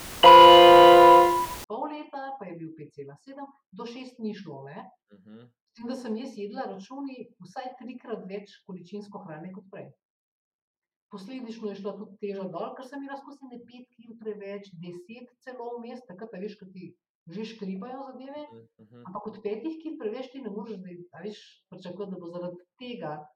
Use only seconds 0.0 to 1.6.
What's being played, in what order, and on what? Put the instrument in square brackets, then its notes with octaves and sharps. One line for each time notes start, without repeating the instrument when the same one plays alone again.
[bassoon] F3 [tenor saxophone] F4 [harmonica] B4 [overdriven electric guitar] B5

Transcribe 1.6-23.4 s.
pol leta, pa je bil 5,7, do šest ni šlo, ne. Mhm. S tem, da sem jaz jedla računi vsaj trikrat več količinsko hrane kot prej. Posledično je šla tudi teža dol, ker sem imela skozi ne pet kil preveč, deset celo vmes, takrat, veš, ko ti že škribajo zadeve. Mhm. Ampak od petih kil preveč ti ne moreš, zdaj, veš, pričakovati, da bo zaradi tega